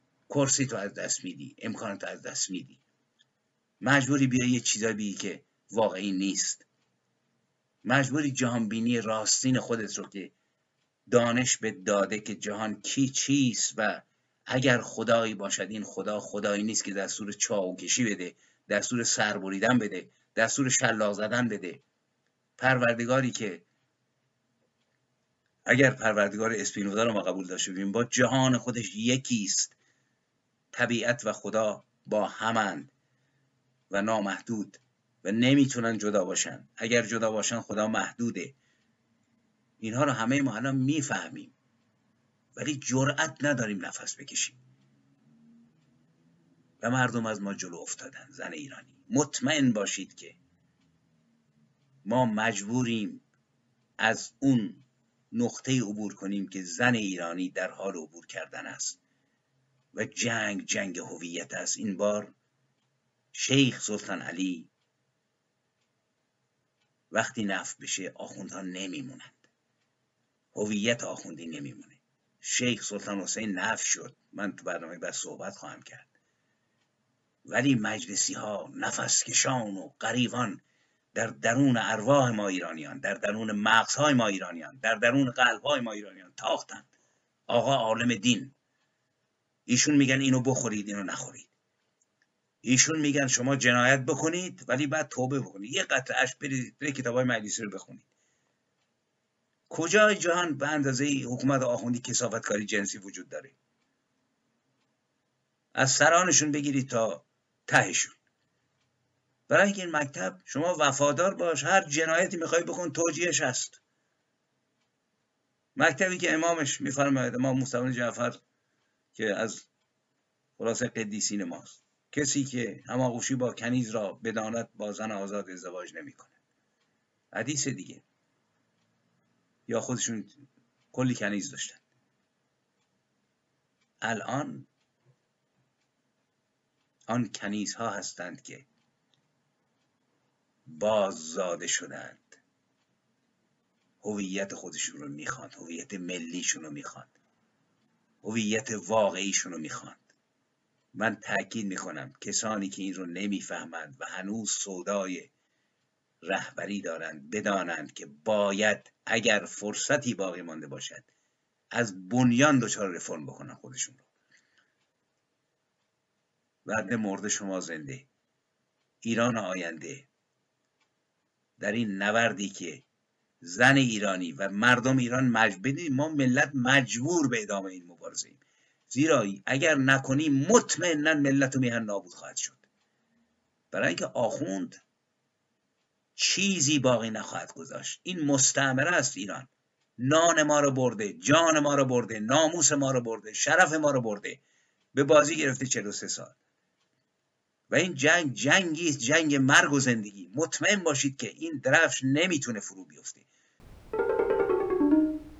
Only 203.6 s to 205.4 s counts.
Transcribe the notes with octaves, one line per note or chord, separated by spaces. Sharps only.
A4
G4 A#4
A4 C5
G4 A#4
A4 C5
G4 A#4
F#4 A4
G4
F#4
D4
D#4